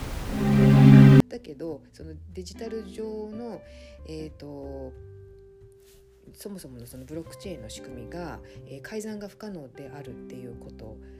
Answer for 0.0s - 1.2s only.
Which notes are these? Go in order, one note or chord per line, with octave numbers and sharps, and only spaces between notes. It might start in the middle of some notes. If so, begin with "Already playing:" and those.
C#3 G#3 C4 G4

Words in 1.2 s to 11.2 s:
だけどそのデジタル上のえっ、ー、とそもそものそのブロックチェーンの仕組みが、えー、改ざんが不可能であるっていうこと